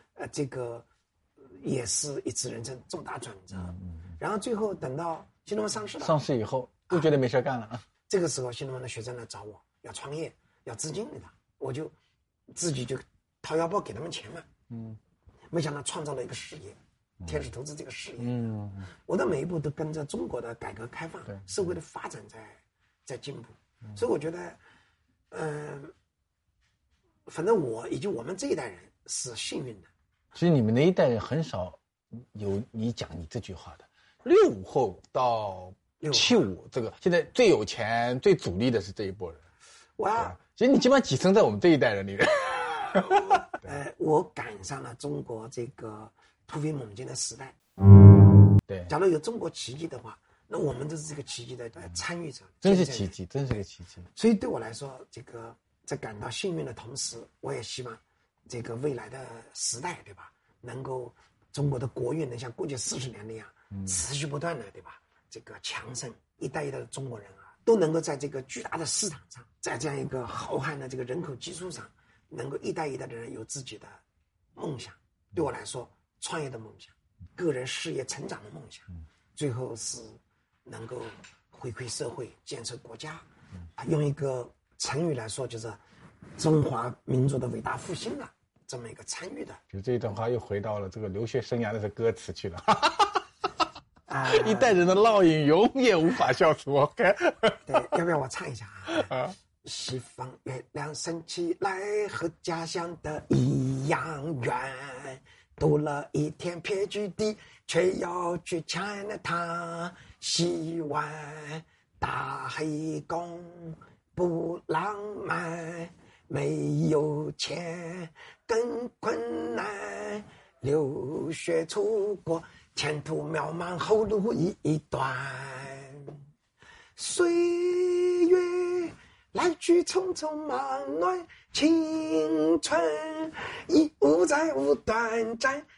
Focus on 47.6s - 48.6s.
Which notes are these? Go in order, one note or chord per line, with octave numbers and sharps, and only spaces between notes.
G#1 G2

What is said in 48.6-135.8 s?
对，假如有中国奇迹的话，那我们都是这个奇迹的参与者。真是奇迹，真是个奇迹。所以对我来说，这个在感到幸运的同时，我也希望这个未来的时代，对吧？能够中国的国运能像过去四十年那样持续不断的，对吧？这个强盛，一代一代的中国人啊，都能够在这个巨大的市场上，在这样一个浩瀚的这个人口基数上。能够一代一代的人有自己的梦想，对我来说，创业的梦想，个人事业成长的梦想，最后是能够回馈社会、建设国家。用一个成语来说，就是中华民族的伟大复兴啊这么一个参与的。就这一段话又回到了这个留学生涯的这歌词去了。啊， 一代人的烙印永远无法消除。OK，对，要不要我唱一下啊啊？西方月亮升起来，和家乡的一样圆。读了一天撇居地，却要去抢了它。洗碗打黑工不浪漫，没有钱更困难。留学出国，前途渺茫，后路一段。岁月。来去匆匆忙乱，青春已无再无短暂。